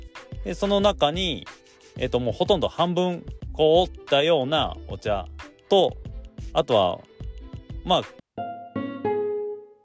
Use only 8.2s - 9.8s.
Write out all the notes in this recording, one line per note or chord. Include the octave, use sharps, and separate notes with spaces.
F5
C#4
G#4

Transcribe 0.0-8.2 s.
で、その中に、えっ、と、もうほとんど半分凍ったようなお茶と、あとは、まあ、